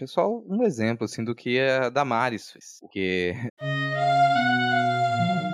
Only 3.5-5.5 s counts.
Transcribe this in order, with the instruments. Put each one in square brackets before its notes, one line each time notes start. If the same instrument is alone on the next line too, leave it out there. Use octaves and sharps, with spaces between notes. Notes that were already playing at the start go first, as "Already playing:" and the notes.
[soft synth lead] C#3 [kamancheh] D#5
[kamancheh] F5
[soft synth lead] B2 [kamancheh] F#5
[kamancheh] F5
[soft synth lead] A#2
F3
F#3
D#3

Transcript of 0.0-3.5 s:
é só um exemplo assim do que a Damares fez. Porque